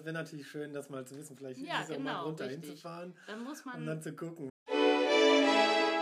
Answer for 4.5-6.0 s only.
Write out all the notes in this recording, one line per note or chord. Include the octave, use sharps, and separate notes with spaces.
D4 F#4 A4 B4
C#4 E4 A4 D5
A3 E4 G#4 E5